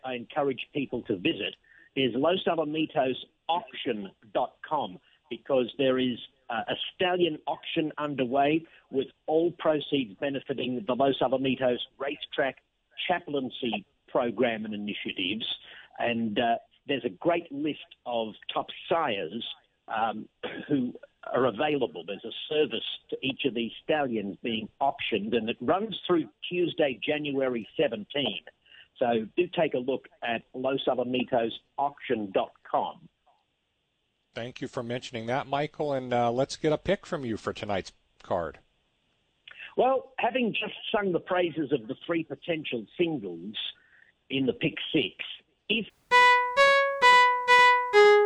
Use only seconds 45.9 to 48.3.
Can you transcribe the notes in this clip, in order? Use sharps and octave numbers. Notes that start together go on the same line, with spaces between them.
B4
C#5
B4
B4
G#4